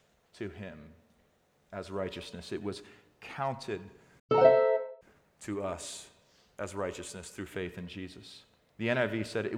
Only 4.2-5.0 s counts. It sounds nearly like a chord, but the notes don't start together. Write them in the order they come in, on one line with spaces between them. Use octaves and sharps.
A4 A#5 F#5 C5 E5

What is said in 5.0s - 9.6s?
to us as righteousness through faith in Jesus. The NIV said it